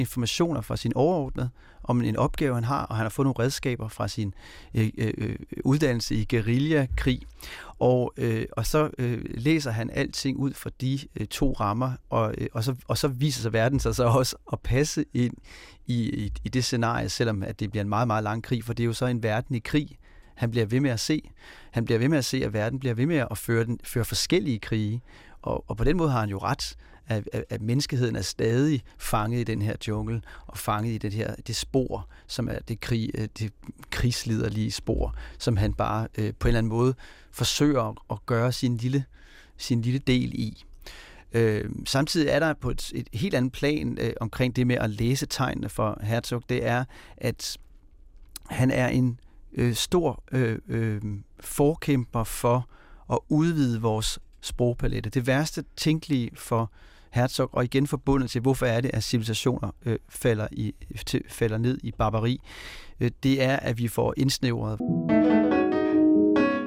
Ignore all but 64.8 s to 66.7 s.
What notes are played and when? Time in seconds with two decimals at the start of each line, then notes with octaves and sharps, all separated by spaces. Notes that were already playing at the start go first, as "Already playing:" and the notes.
Already playing: B3 E4
64.88 E3
65.09 A3 D#4
65.24 B3
65.30 G#3 A3
65.43 B3
65.51 C#4 F#4
65.72 D#4 G#4
65.93 D#4
66.15 G#3
66.36 B3 C#4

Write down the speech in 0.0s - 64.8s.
informationer fra sin overordnede om en opgave, han har, og han har fået nogle redskaber fra sin øh, øh, øh, uddannelse i guerillakrig. Og, øh, og så øh, læser han alting ud fra de øh, to rammer, og, øh, og, så, og så viser sig verden sig så også at passe ind i, i, i det scenarie, selvom at det bliver en meget, meget lang krig, for det er jo så en verden i krig, han bliver ved med at se. Han bliver ved med at se, at verden bliver ved med at føre, den, føre forskellige krige. Og, og på den måde har han jo ret, at, at, at menneskeheden er stadig fanget i den her jungle, og fanget i det her det spor, som er det, krig, øh, det krigsliderlige spor, som han bare øh, på en eller anden måde forsøger at gøre sin lille, sin lille del i. Øh, samtidig er der på et, et helt andet plan øh, omkring det med at læse tegnene for Herzog, det er, at han er en øh, stor øh, øh, forkæmper for at udvide vores sprogpalette. Det værste tænkelige for Herzog, og igen forbundet til, hvorfor er det, at civilisationer øh, falder, i, til, falder ned i barbari, øh, det er, at vi får indsnævret